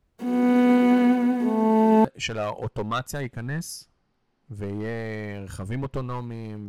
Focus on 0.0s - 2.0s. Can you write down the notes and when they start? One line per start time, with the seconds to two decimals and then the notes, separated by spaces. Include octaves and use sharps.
0.23 B3
1.45 A3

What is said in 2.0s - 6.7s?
של האוטומציה ייכנס, ויהיה רכבים אוטונומיים,